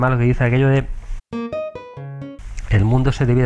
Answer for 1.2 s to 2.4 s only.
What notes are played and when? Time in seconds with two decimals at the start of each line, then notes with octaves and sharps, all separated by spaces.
1.33 A#3
1.53 D#5
1.75 B4
1.97 C#3
2.22 C#4